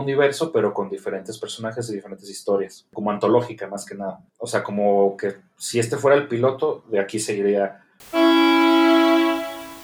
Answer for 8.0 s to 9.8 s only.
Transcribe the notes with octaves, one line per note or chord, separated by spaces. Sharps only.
C#4 E4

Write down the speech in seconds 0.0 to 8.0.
universo, pero con diferentes personajes y diferentes historias, como antológica más que nada. O sea, como que si este fuera el piloto, de aquí seguiría